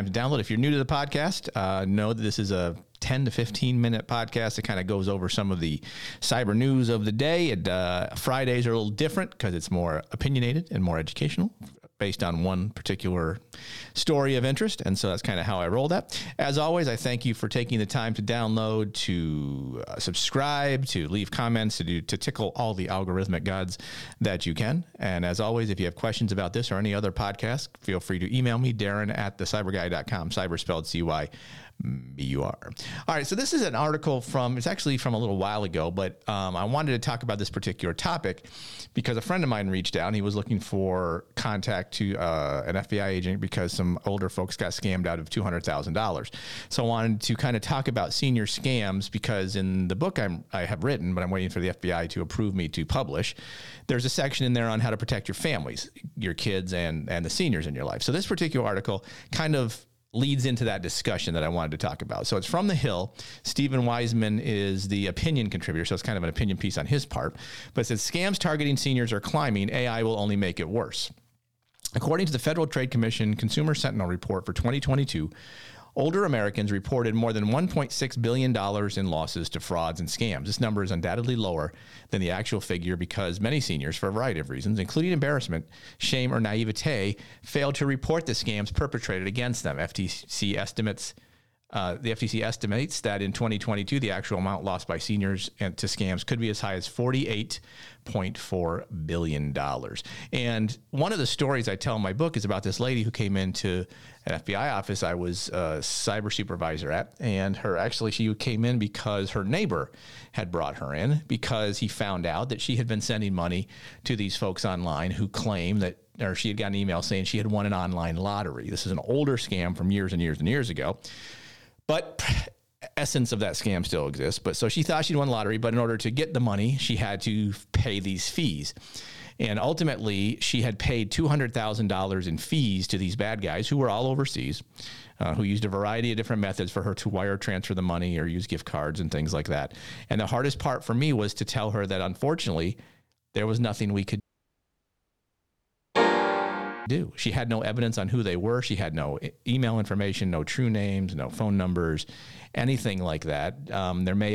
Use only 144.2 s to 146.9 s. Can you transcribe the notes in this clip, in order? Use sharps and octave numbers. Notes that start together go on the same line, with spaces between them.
E2 G2 F3 G3 A#3 F4 A#4 C#5